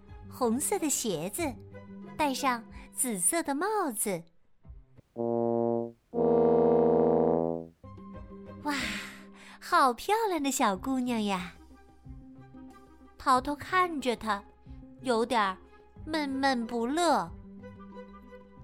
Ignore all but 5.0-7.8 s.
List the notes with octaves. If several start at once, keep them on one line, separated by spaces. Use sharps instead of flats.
A#2
E2 A#3